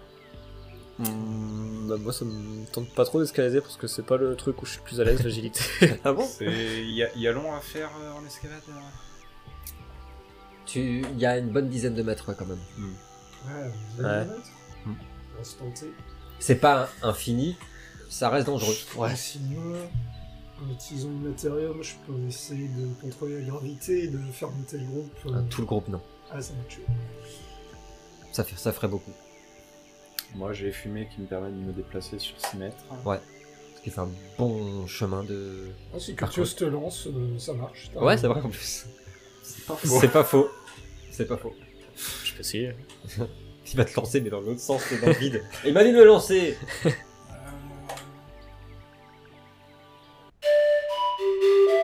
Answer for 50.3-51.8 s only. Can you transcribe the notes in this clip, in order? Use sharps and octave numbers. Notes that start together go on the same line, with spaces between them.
D5
B5
G4
G4
E5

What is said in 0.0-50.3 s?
Hmm, bah, moi, ça me tente pas trop d'escalader parce que c'est pas le truc où je suis le plus à l'aise, l'agilité. Ah bon? Il y, a- il y a long à faire euh, en escalade euh Tu, il y a une bonne dizaine de mètres ouais, quand même. Ouais, vous Ouais. allez le mettre Hmm. On va se tenter. C'est pas infini, ça reste dangereux. Ouais. Sinon, en utilisant le matérium, je peux essayer de contrôler la gravité et de faire monter le groupe. euh, Ah, Tout le groupe non. Ah, ça va tuer. Ça, fait, ça ferait beaucoup. Moi, j'ai fumé qui me permet de me déplacer sur 6 mètres. Ouais. Ce qui fait un bon chemin de. Ah, si Par Curtius te lance, euh, ça marche. t'as Ouais, raison. c'est vrai en plus. C'est pas C'est pas faux. C'est pas faux. je peux essayer. Il va te lancer, mais dans l'autre sens que dans le vide. Il m'a dit de me lancer